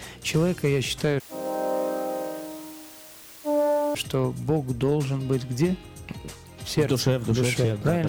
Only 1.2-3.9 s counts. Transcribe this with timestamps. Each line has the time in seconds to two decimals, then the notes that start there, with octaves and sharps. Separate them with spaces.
1.30 F2 D#3 G3 C4 D#4
3.45 D4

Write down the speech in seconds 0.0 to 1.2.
человека я считаю,